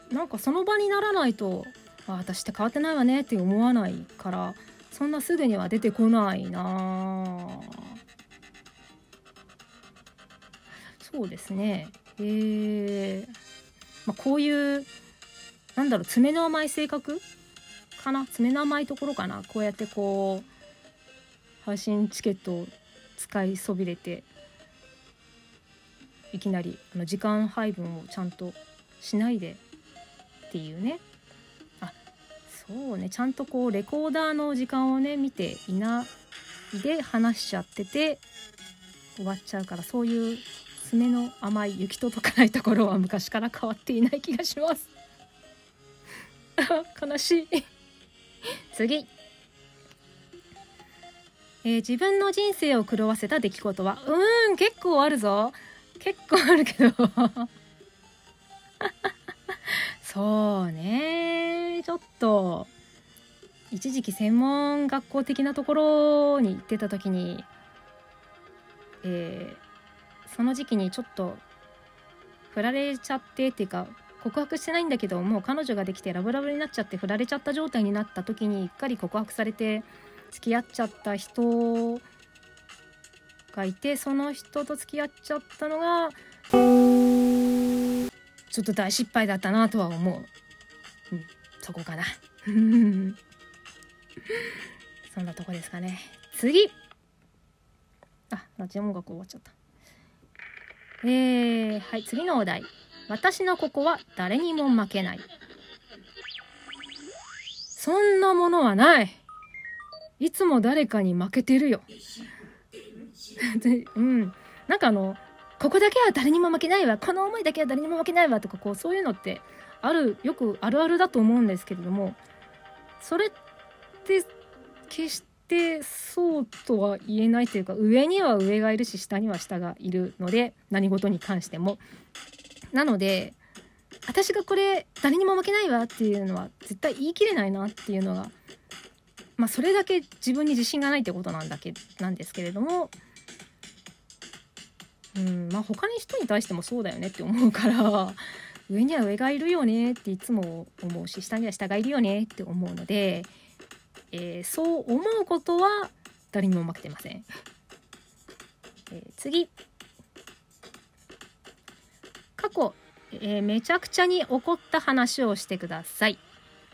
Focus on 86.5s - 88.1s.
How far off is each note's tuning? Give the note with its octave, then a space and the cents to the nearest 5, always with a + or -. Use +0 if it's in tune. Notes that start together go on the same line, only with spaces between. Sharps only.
B3 +0 G4 +0